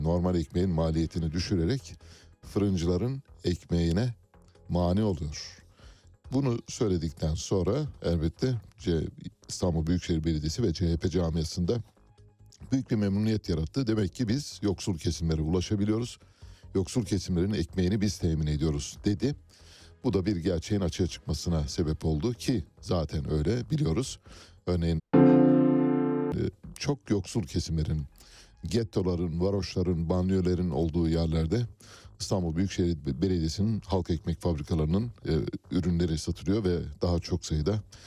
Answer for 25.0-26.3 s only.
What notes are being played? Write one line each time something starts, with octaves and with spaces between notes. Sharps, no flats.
D3 F3 C4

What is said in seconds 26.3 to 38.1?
e, çok yoksul kesimlerin, gettoların, varoşların, banliyölerin olduğu yerlerde İstanbul Büyükşehir Belediyesi'nin halk ekmek fabrikalarının e, ürünleri satılıyor ve daha çok sayıda